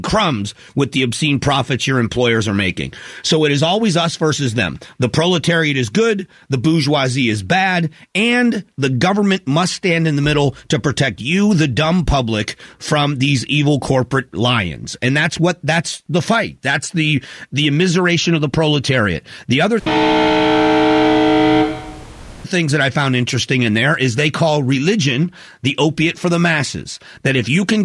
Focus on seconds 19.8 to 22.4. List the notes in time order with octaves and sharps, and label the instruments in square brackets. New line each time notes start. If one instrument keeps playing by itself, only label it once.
[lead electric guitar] D#4 A4